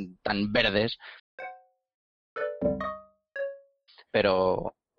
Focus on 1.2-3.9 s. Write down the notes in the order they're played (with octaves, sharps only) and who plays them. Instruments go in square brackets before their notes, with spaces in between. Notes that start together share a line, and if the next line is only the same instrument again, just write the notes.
[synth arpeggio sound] C5 F#5
A4 B4 D5
B1 F2 D3 G3
D#5 C#6 D#6
C#5